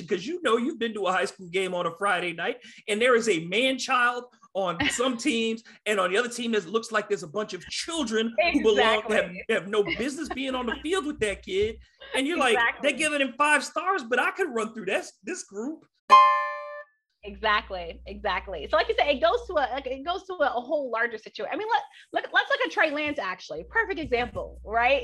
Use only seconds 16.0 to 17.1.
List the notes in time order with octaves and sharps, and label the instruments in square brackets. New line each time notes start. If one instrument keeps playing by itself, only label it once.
[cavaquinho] D5 G#5 C6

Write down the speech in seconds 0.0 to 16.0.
Because you know, you've been to a high school game on a Friday night, and there is a man child on some teams, and on the other team, it looks like there's a bunch of children exactly. who belong have, have no business being on the field with that kid. And you're exactly. like, they're giving him five stars, but I could run through this this group.